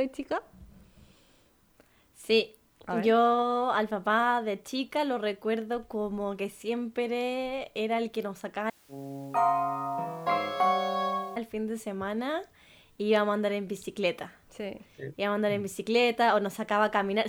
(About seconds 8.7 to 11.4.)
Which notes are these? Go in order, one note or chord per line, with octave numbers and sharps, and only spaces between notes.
C#3
C#3 F5 F#5 A#5 C6 D6 D#6
E3
G#2 C#5 F5 C6 D6 E6 C7
G3 F#5 C#6